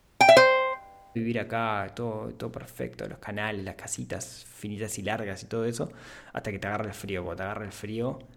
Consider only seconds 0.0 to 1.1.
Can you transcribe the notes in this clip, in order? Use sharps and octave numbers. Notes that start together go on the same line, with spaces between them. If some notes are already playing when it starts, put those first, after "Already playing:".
G5
E5
C5